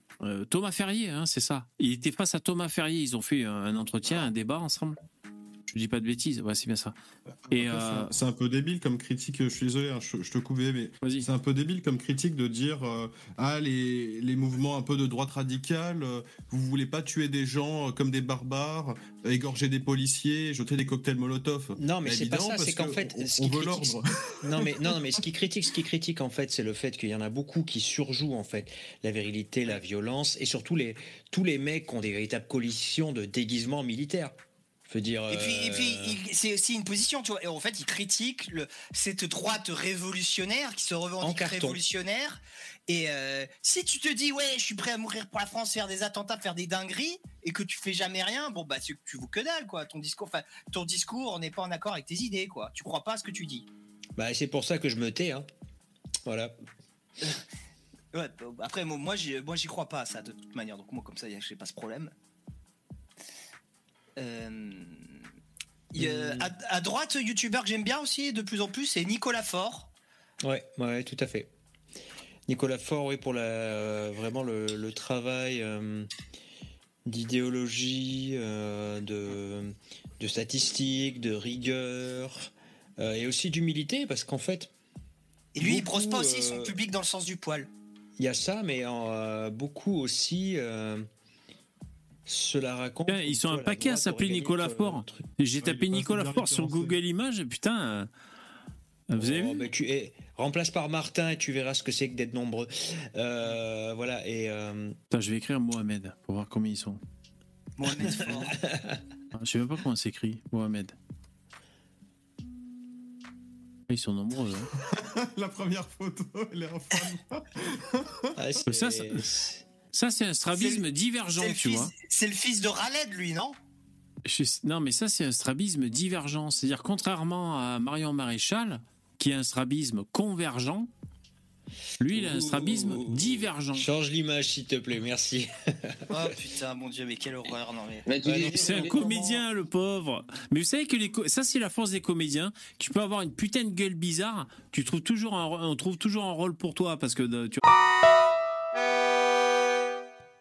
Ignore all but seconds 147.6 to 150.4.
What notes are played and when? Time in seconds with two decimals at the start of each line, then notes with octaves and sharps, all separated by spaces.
147.64 F#4 A#5 B5 D6 D#6
148.03 E5
148.75 B3 G4